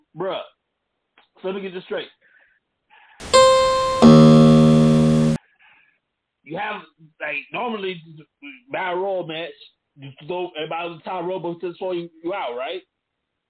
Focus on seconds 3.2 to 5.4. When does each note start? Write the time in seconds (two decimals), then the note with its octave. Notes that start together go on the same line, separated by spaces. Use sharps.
3.34 C5
4.02 D#2